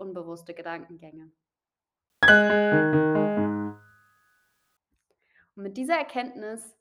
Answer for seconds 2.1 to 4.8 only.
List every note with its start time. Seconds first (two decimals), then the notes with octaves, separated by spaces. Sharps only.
2.23 G#6
2.28 G#3 F#6
2.50 G#3
2.72 D#3
2.93 D#3
3.15 G#3
3.37 G#2